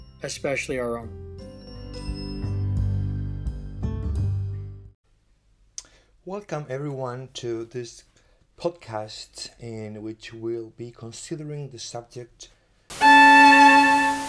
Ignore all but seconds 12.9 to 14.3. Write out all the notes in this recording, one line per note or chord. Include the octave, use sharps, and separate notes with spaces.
C#4 A5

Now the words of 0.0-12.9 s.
especially our own. Welcome, everyone, to this podcast in which we'll be considering the subject